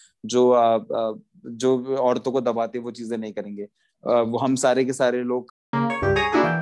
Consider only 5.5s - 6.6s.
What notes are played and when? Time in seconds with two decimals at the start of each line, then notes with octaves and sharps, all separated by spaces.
5.73 C#3 A#3
5.90 C#5
6.02 C#2 G2 G4
6.16 G#4 C#5 A#5 D#6
6.32 A#3 D4 E4 F#4 G#4 A4
6.44 E3 G5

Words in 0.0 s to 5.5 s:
जो आ, जो औरतों को दबाते वो चीज़ें नहीं करेंगे। आ, वो हम सारे के सारे लोग